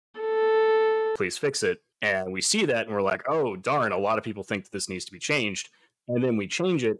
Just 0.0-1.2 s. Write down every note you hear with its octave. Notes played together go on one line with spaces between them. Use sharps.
A4